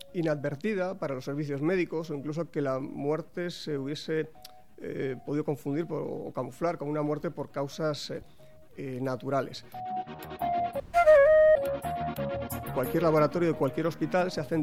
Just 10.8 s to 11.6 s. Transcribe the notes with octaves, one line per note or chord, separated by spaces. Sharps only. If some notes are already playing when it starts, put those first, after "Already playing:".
F5
D#5
C#5
D#5